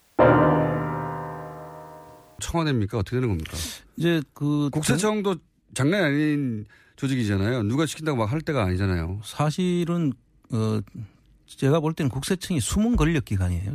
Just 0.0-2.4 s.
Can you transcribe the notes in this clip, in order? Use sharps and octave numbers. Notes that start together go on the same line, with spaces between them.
D#2 B2 D3 C5 D5 F6